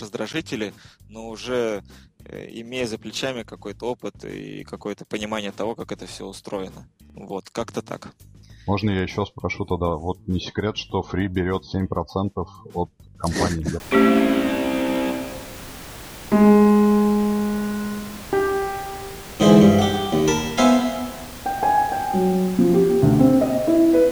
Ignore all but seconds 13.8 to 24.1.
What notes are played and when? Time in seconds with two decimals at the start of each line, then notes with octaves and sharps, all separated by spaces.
13.92 A3 C4 C#4 E4 G4
16.32 G#3
18.33 G4
19.40 G#2 D3 E3 G#4 C5
19.62 G2
19.79 G4 F#5
20.13 D#2
20.28 A#4 A5 B5
20.58 B3 B4 C5 E5 F5 G#5
21.46 G5
21.63 G#5
21.92 G5
22.13 F#3
22.59 F3
22.74 G4
23.02 D2
23.19 C4
23.41 D#5
23.67 E4
23.93 B4